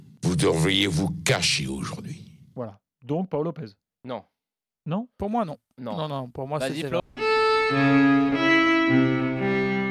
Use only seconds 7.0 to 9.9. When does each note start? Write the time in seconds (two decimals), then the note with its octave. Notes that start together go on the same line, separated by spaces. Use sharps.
7.19 A4
7.73 C#3
8.35 E4
8.87 C3
9.38 G3